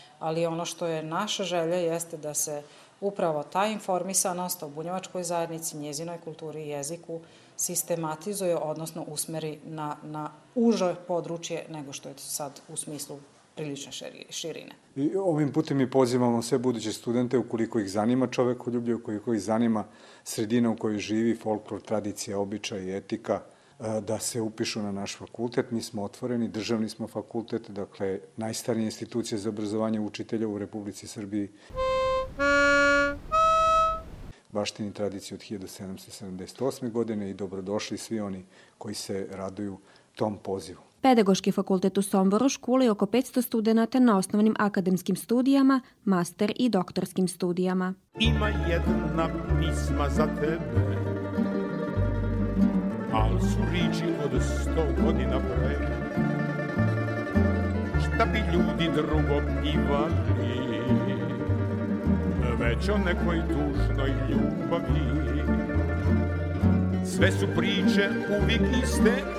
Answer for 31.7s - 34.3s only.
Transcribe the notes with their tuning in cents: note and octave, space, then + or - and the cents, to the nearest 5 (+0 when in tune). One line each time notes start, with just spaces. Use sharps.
C5 +0
C#4 +40
E5 -35